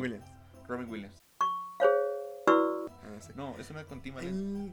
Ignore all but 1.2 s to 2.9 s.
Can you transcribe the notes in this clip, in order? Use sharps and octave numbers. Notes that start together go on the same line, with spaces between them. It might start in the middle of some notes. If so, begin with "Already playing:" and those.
C#6
G#4 C5 C#5 F5
E4 F#4 B4 D5 C#6 E6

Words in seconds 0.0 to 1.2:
Williams. Robin Williams.